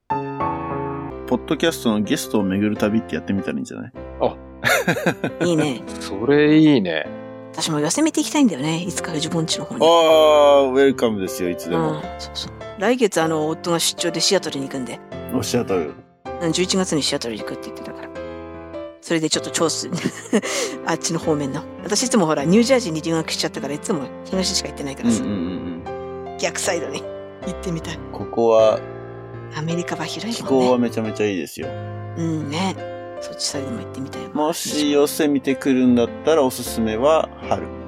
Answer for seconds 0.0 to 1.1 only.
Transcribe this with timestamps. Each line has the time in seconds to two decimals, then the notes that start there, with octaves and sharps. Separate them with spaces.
0.10 C#3 A5
0.40 E2 C#6
0.70 C#3